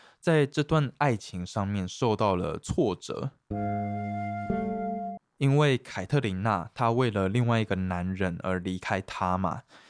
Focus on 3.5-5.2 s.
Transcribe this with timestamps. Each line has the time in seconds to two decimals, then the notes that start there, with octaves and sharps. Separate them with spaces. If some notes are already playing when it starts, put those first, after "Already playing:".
3.51 G#2 F5
4.50 G3 A3